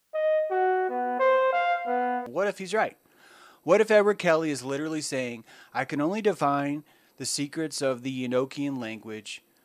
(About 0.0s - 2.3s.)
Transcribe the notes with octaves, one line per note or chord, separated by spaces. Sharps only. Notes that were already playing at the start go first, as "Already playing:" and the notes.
D#5
F#4
B3
C5
F5
B3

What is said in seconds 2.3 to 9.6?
What if he's right? What if Edward Kelly is literally saying, I can only define the secrets of the Enochian language